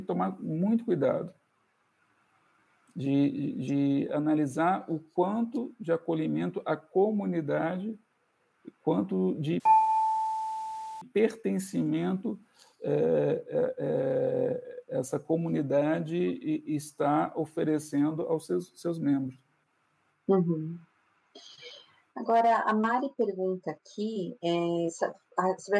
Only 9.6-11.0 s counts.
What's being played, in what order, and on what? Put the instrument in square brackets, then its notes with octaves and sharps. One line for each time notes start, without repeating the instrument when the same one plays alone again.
[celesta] A5